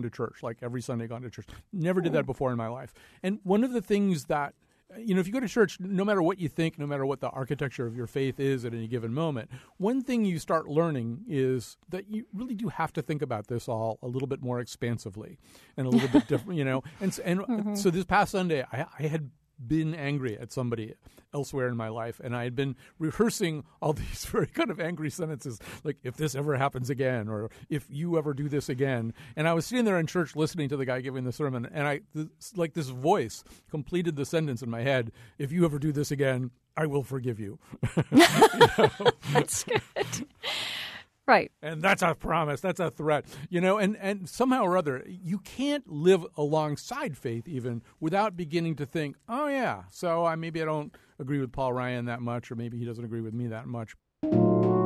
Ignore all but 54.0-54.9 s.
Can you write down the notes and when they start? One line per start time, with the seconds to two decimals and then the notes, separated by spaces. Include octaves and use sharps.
54.23 D#4
54.32 A#2 F#3 A3 F4
54.63 F#4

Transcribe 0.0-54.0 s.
to church, like every Sunday gone to church. Never did that before in my life. And one of the things that you know, if you go to church, no matter what you think, no matter what the architecture of your faith is at any given moment, one thing you start learning is that you really do have to think about this all a little bit more expansively and a little bit different, you know. And and mm-hmm. so this past Sunday, I, I had been angry at somebody elsewhere in my life and I had been rehearsing all these very kind of angry sentences like if this ever happens again or if you ever do this again and I was sitting there in church listening to the guy giving the sermon and I this, like this voice completed the sentence in my head if you ever do this again I will forgive you. you? That's good. Right. And that's a promise. That's a threat. You know, and, and somehow or other, you can't live alongside faith even without beginning to think, oh, yeah, so I, maybe I don't agree with Paul Ryan that much, or maybe he doesn't agree with me that much.